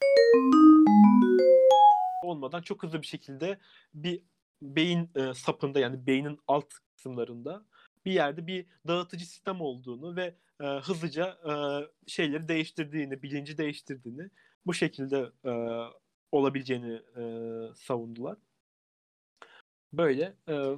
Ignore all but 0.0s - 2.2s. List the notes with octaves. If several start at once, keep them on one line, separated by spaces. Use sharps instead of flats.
C#5
A#4
C4
D#4
G#3
B3
F#4
C5
G#5
F#5